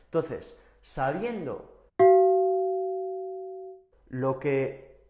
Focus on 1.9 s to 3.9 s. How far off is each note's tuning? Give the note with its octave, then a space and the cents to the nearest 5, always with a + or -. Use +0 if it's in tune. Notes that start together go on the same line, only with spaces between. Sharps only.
F#4 +40 F5 -15